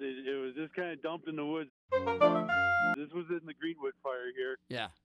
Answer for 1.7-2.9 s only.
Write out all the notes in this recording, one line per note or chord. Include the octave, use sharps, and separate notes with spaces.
F#2 C5
A#4
D3 F3 A3 D5
E5
F#2 F5
D3 F3 A3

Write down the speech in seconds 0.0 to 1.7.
It, it was just kind of dumped in the woods.